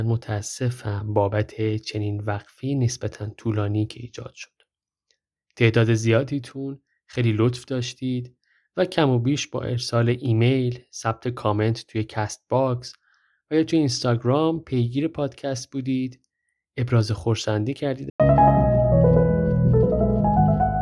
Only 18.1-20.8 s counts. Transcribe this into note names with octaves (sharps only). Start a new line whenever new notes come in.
C#2 D#5
E5
C#2 G#5
D#5
B1
B1
E2 C#5
B4
E2
B4
G#3
E1
B1
A4
B1 B4
D#5
G#3 E5
G#1
G#5
G#1 F#5
E5
G#1
F#5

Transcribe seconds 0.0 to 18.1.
متاسفم بابت چنین وقفه‌ی نسبتا طولانی که ایجاد شد. تعداد زیادیتون خیلی لطف داشتید و کم و بیش با ارسال ایمیل، ثبت کامنت توی Castbox و یا توی اینستاگرام پیگیر پادکست بودید، ابراز خورسندی کردید